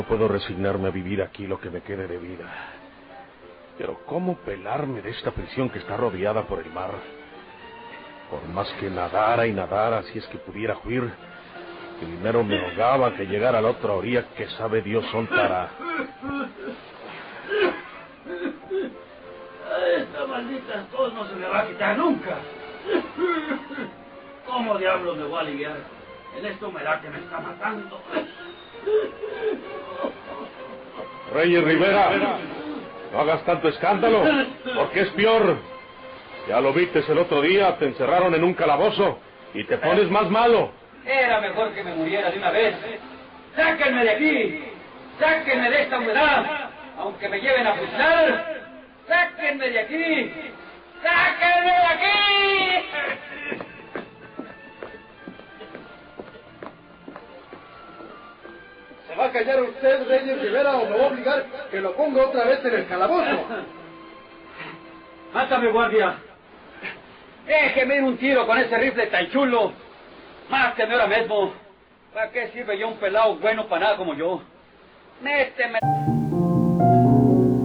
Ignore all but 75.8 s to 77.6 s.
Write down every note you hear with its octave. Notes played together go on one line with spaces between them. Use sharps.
D3 G5
D#2
F3
D#2
B2 F5
C#2
F#3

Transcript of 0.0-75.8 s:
puedo resignarme a vivir aquí lo que me quede de vida. Pero ¿cómo pelarme de esta prisión que está rodeada por el mar? Por más que nadara y nadara, si es que pudiera huir, primero me ahogaba que llegar a la otra orilla que sabe Dios para... Esta maldita tos no se me va a quitar nunca. ¿Cómo diablos me voy a aliviar en esta humedad que me está matando? Reyes Rivera, no hagas tanto escándalo, porque es peor. Ya lo viste el otro día, te encerraron en un calabozo y te pones más malo. Era mejor que me muriera de una vez. ¡Sáquenme de aquí! ¡Sáquenme de esta humedad! Aunque me lleven a fusilar, ¡sáquenme de aquí! ¡Sáquenme de aquí! ¿Se va a callar usted, Reyes Rivera, o me va a obligar que lo ponga otra vez en el calabozo? ¡Mátame, guardia! Déjeme un tiro con ese rifle tan chulo. Máteme ahora mismo. ¿Para qué sirve yo un pelado bueno para nada como yo? Méteme